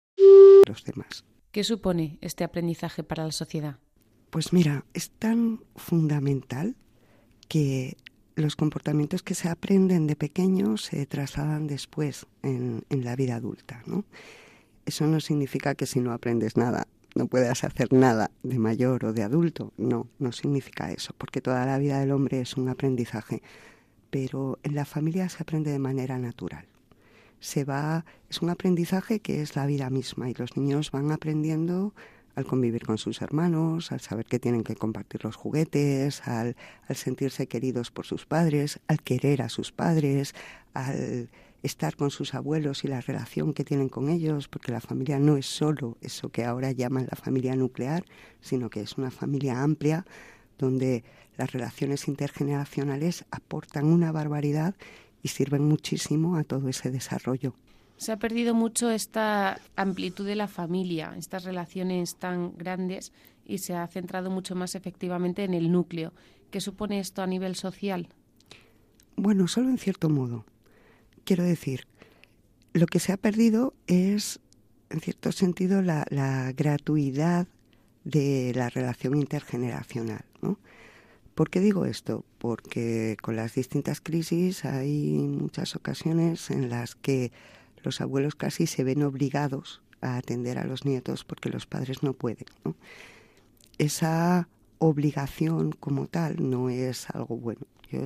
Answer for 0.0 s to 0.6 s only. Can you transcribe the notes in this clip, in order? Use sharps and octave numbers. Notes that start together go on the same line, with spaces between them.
G4